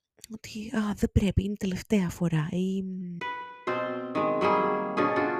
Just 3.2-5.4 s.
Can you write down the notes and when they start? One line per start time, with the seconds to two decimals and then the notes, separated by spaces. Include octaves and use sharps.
3.21 B4
3.67 B2 C4 C5
4.15 D#3 G#3
4.41 F#3 G3 A#3 G#4
4.97 B2 D3 C#4 G#4
5.16 D4 F4 F#4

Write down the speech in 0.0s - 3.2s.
ότι α, δεν πρέπει, είναι η τελευταία φορά ή